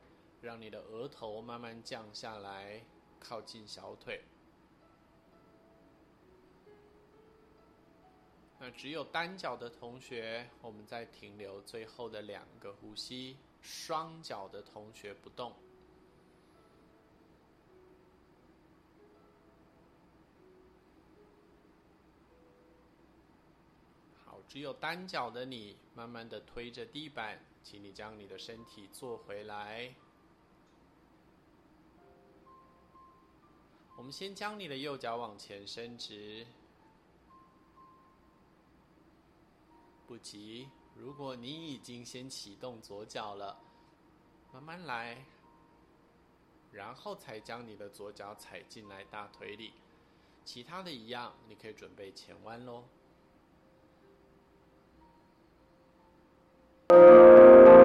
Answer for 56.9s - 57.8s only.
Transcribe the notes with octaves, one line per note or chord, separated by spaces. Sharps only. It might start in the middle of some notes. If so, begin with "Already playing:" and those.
Already playing: F3 D#4
A#3
C3
F3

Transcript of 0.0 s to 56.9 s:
让你的额头慢慢降下来，靠近小腿。那只有单脚的同学，我们再停留最后的两个呼吸，双脚的同学不动。只有单脚的你，慢慢的推着地板，请你将你的身体坐回来。我们先将你的右脚往前伸直，不急。如果你已经先启动左脚了，慢慢来，然后才将你的左脚踩进来大腿里。其他的一样，你可以准备前弯喽。